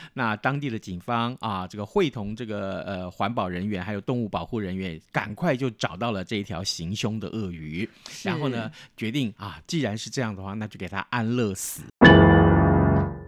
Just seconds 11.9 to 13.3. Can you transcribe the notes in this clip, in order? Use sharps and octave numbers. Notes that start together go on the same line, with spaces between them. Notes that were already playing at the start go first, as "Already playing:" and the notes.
F#1 C#2 E3 G#4 A6 F#7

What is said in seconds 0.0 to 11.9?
那当地的警方啊，这个会同这个呃环保人员还有动物保护人员，赶快就找到了这一条行凶的鳄鱼。然后呢，决定啊，既然是这样的话，那就给他安乐死。